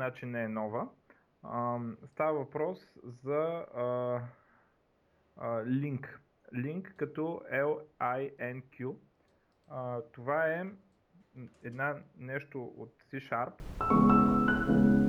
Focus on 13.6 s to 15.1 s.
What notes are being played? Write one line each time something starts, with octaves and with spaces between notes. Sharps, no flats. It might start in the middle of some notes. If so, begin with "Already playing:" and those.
E6
C#3 E3 G#3 B3 C#6
E6
E6
F#6
C#3 E3 G#3 B3